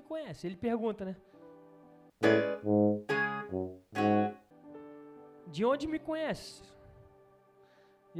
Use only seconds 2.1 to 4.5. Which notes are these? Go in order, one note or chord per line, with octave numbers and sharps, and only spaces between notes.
A2 G#3 C#4 G#4 B4 D5
G#2
C#3 G#3 C#4 G#4
F#2
G#2 F#3 C#4 F#4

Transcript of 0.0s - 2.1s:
conhece? Ele pergunta, né?